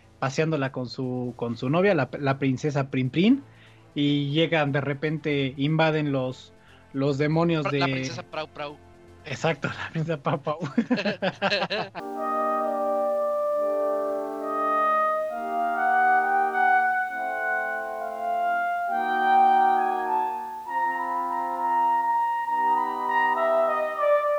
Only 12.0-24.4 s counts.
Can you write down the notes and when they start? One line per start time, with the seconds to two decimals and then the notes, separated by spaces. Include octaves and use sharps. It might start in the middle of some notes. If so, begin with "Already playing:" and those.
Already playing: A#3 D4 G4
12.16 D#5
12.61 D5
13.51 A3 D4 G4
14.40 D#5
15.30 A#3 D#4 G4 F5
15.74 F#5
16.19 G5
16.49 F#5
16.79 F#5
17.08 A3 C4 E4
17.98 F5
18.88 A#3 D#4 F#4 G5
19.77 G#5
20.07 A5
20.66 C4 F4 A#5
20.97 B5
21.26 A#5
21.57 A#5
22.02 A#5
22.45 B3 D#4 G4 A#5
22.75 B5
23.06 A#5
23.35 E5
23.65 D#5
23.95 D5